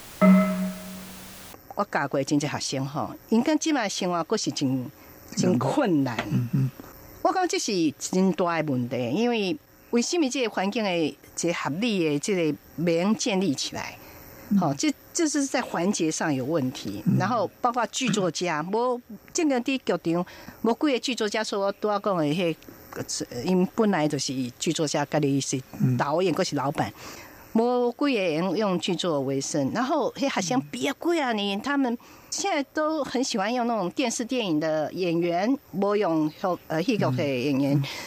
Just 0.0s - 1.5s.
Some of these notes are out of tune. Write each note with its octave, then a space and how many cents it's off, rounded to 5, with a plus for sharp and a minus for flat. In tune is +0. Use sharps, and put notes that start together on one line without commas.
F#3 +15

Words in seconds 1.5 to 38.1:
我教过真济学生吼，因跟即卖生活阁是真真困难。嗯嗯，我感觉这是真大的问题，因为为什么这个环境的这合理的这个袂用建立起来？好，这这是在环节上有问题，然后包括剧作家，我这个第剧场，我几个剧作家说，我都要讲的迄，因为本来就是剧作家，家己是导演，阁是老板，我几个人用剧作为生，然后嘿，好像别贵啊，你他们现在都很喜欢用那种电视电影的演员，我用呃戏剧的演员，